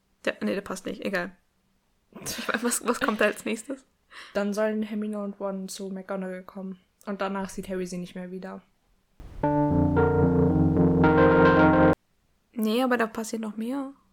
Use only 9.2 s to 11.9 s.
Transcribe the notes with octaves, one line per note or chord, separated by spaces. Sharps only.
D3 D4
F2
D3 A#4
F2
D#3
F2
D#3 A#4
C5
F2 A#4
C5
D#3 A#4
C5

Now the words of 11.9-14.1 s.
Nee, aber da passiert noch mehr.